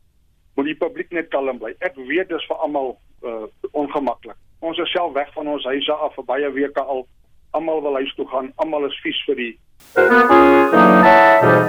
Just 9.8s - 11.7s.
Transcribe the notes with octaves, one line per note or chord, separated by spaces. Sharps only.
E2 F#4 A#4 C5 F#5
A#3 B3
C#4 F4 G#4
D3 E3 F#3 A#3 D#4
E4 C#5 E5 F#5 A5
F2 G#2 B2 E3 G3 D#4